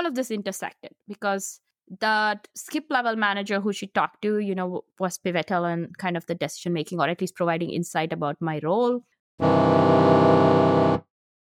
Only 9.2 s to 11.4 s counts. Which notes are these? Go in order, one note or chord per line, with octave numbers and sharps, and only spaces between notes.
G2 C3 D#3 E3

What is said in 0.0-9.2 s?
of this intersected because that skip level manager who she talked to, you know, was pivotal in kind of the decision making or at least providing insight about my role